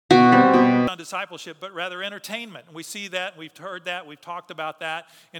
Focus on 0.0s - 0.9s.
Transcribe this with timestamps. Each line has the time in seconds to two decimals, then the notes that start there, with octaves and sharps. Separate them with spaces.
0.11 B2 F#4
0.32 G3 C4
0.54 B2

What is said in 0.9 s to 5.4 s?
on discipleship, but rather entertainment. And we see that, we've heard that, we've talked about that in